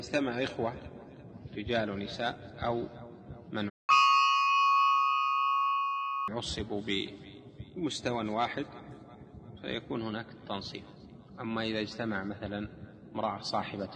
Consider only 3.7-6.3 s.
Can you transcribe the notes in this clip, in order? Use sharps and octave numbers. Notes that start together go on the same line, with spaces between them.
C#6 D#6 D#7 F7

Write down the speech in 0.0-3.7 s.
اجتمع إخوة رجال ونساء أو من